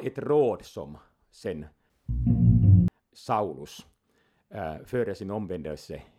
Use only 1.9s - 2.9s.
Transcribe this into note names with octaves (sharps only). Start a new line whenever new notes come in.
A#1
A#2 F3 A#3
G#1
G2 F3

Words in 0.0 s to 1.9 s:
ett råd som sen